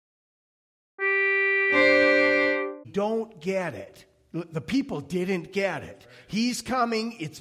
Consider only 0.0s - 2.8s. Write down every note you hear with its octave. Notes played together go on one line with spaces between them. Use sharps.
G4
D4 C5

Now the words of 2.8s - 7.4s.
don't get it. The people didn't get it. He's coming, it's